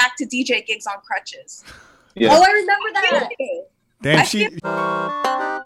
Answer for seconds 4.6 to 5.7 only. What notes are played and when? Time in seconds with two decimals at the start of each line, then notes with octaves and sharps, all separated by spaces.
4.64 E3 G3 A#4 C5
4.77 C#6
5.08 D4 A5
5.24 C4 F#6
5.39 D#4 G4 F#6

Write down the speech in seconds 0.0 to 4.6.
back to DJ gigs on crutches. Yeah. Oh, I remember that. Damn, I she